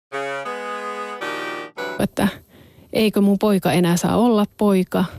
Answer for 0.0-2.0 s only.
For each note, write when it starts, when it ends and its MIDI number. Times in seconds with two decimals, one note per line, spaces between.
0.12 0.40 49
0.45 1.14 56
0.45 1.14 59
1.21 1.64 46
1.21 1.64 51
1.21 1.64 53
1.21 1.64 62
1.21 1.64 66
1.21 1.64 67
1.77 1.96 38
1.77 1.96 43
1.77 1.96 48
1.77 1.96 52
1.77 1.96 54
1.77 1.96 71